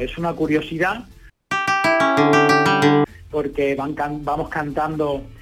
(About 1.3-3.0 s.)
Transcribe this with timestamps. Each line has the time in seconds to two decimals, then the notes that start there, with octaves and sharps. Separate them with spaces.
1.51 G4
1.67 G4
1.84 E4
2.00 C#4
2.17 D3
2.33 G4
2.49 G4
2.66 G3
2.82 D3